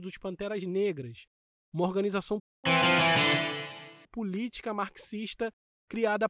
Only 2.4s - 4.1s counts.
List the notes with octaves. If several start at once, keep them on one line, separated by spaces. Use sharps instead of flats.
E3 C4
F3
E3 E4
D3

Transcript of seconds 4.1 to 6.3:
política marxista criada